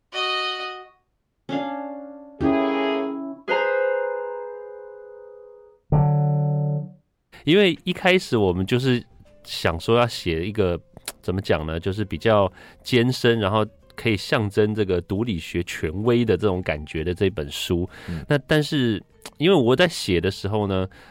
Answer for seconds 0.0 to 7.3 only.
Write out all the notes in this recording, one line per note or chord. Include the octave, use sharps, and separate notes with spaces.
F#4 D#5
C#4 D4 F5
A2 A#3 C#4 E4 G4 G#4
G#4 B4 C5 A#5
D3 F#3